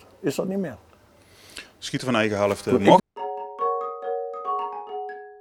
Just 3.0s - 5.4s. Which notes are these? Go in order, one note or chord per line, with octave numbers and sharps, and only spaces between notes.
G#4 C#5 F#5 A#5
A#5
A#4 C#5 F#5 C#6
D#6
A#4 C#5 F#5
D#6
G#4 F#5 C#6
A#5
G#5
G#4 F#5
G#6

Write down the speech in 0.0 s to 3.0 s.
Is dat niet meer? Schieten van eigen helft Toen, mag.